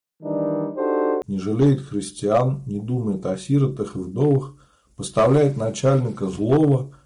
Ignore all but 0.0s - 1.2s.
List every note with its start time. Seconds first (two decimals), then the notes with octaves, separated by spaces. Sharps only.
0.22 D#3 E3 G3 D4 D#4
0.76 D4 D#4 F#4 G4 A4 C5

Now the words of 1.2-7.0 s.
не жалеет христиан, не думает о сиротах и вдовах, поставляет начальника злого,